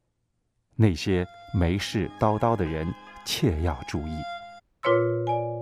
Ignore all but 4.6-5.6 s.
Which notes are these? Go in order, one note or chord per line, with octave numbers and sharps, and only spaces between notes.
A#2 F4 B4 C#5 C6 E6
D5 G#5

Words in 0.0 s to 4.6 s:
那些没事叨叨的人，切要注意，